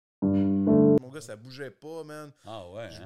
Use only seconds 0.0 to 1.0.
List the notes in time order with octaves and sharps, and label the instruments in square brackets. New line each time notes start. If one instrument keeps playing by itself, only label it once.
[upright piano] G2
D3 A3